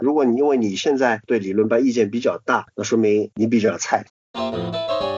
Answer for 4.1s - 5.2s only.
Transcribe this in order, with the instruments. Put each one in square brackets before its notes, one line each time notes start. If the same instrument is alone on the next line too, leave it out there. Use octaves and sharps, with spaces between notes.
[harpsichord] A#3 F4 G4 C5 E5
A1 F2 B2
E4 A4 B4
D#4 C5 C#5 E5
G2 G3 C#5 G#5